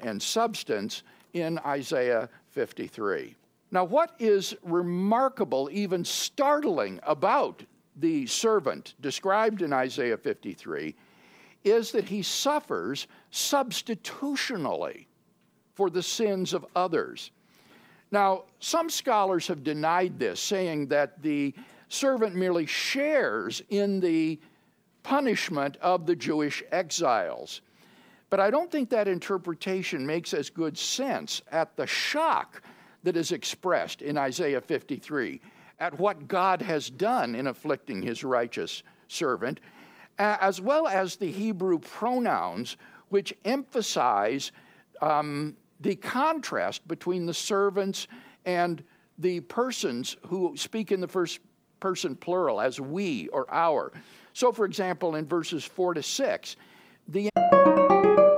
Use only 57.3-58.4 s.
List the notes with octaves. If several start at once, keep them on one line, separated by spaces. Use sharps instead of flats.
F5
C#5
D#4
C#5
G4
G#4
D5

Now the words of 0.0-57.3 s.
and substance in Isaiah 53. Now, what is remarkable, even startling, about the servant described in Isaiah 53 is that he suffers substitutionally for the sins of others. Now, some scholars have denied this, saying that the servant merely shares in the punishment of the Jewish exiles. But I don't think that interpretation makes as good sense at the shock that is expressed in Isaiah 53 at what God has done in afflicting his righteous servant, as well as the Hebrew pronouns which emphasize um, the contrast between the servants and the persons who speak in the first person plural as we or our. So, for example, in verses 4 to 6, the